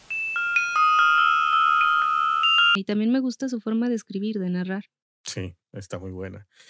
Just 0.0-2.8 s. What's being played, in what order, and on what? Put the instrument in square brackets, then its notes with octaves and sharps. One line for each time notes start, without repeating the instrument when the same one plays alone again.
[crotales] E7
F6
D#7
D#6
F6
E6
E6
D#7
F6
F7
F6